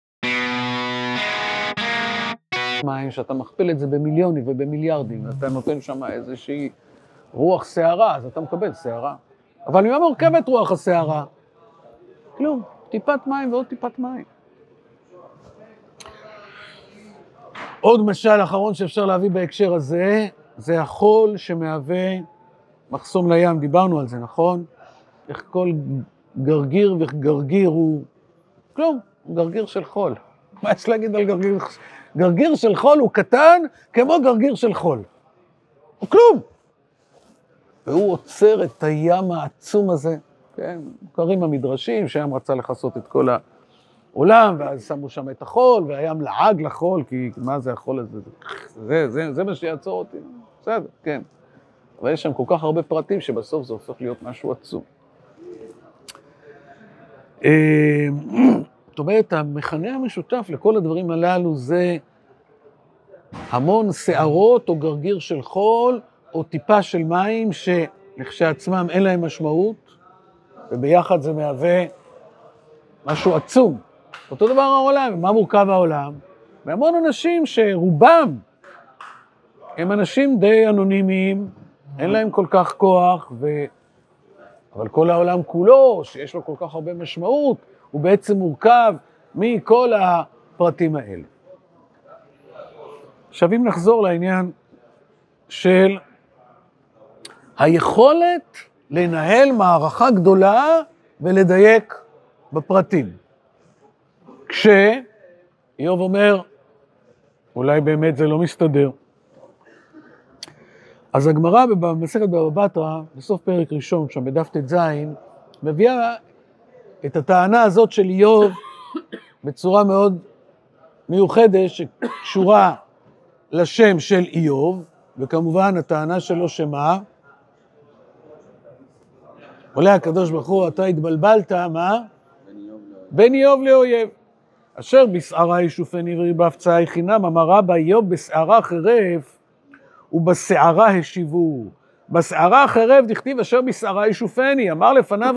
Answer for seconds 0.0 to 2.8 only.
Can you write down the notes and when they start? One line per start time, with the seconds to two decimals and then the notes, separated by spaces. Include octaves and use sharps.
0.23 B2
1.16 G#3 B3
1.78 G#3 A#3
2.53 F#4 B4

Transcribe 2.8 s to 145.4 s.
מים, שאתה מכפיל את זה במיליונים ובמיליארדים, ואתה נותן שם איזושהי רוח סערה, אז אתה מקבל סערה. אבל ממה מורכבת רוח הסערה? כלום, טיפת מים ועוד טיפת מים. עוד משל אחרון שאפשר להביא בהקשר הזה, זה החול שמהווה מחסום לים, דיברנו על זה, נכון? איך כל גרגיר וגרגיר הוא כלום, הוא גרגיר של חול. מה יש להגיד על גרגיר? גרגיר של חול הוא קטן כמו גרגיר של חול. הוא כלום. והוא עוצר את הים העצום הזה, כן? מוכרים המדרשים, שהים רצה לכסות את כל העולם, ואז שמו שם את החול, והים לעג לחול, כי מה זה החול הזה? זה, זה, זה מה שיעצור אותי. בסדר, כן. אבל יש שם כל כך הרבה פרטים שבסוף זה הופך להיות משהו עצום. אה, זאת אומרת, המכנה המשותף לכל הדברים הללו זה המון שערות או גרגיר של חול או טיפה של מים שלכשעצמם אין להם משמעות, וביחד זה מהווה משהו עצום. אותו דבר העולם, מה מורכב העולם? והמון אנשים שרובם הם אנשים די אנונימיים, אין להם כל כך כוח, ו... אבל כל העולם כולו, שיש לו כל כך הרבה משמעות, הוא בעצם מורכב מכל הפרטים האלה. עכשיו, אם נחזור לעניין של היכולת לנהל מערכה גדולה ולדייק בפרטים. כשאיוב אומר, אולי באמת זה לא מסתדר. אז הגמרא במסכת בבא בתרא, בסוף פרק ראשון, שם בדף ט"ז, מביאה את הטענה הזאת של איוב בצורה מאוד מיוחדת, שקשורה לשם של איוב, וכמובן הטענה שלו שמה? עולה הקדוש ברוך הוא, אתה התבלבלת, מה? בין איוב לאויב. אשר בסערה ישופני צאי חינם, אמר רבא איוב בסערה חרף ובסערה השיבו. בסערה חרב דכתיב אשר בסערה ישופני, אמר לפניו